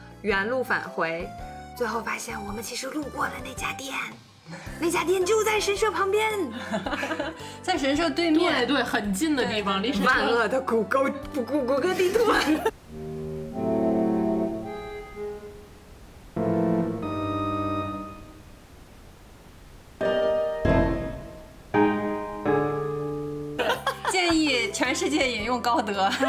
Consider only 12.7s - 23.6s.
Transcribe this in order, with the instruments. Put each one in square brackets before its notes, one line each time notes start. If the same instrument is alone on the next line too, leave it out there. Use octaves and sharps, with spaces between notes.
[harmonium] D#2
A2 C3 F#3 A3 C4
G#4 G5
G#3
[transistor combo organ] A2 E3 F3 A3 A#3
G2 D#4 D#6
[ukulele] G4 D5 [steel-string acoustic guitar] A#4 D#5
[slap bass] F1 F2 [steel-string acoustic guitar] A3 C4 [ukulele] E4 D#5
[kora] G#3 D#4 G5
D3 G#4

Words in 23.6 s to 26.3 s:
建议全世界引用高德。